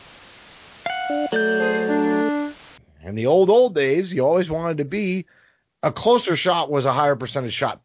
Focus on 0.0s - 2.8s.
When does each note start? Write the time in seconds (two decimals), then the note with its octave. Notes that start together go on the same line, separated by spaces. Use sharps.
0.86 F5 F#5
1.10 D4
1.32 F#3 A3 D5 G6
1.59 D4 G#4 C5
1.88 D4